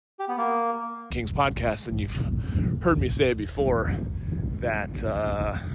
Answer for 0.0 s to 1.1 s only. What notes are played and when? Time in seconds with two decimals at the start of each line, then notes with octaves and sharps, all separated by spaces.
0.19 G4
0.28 B3
0.38 A#3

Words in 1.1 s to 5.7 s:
Kings podcast, then you've heard me say before that, uh,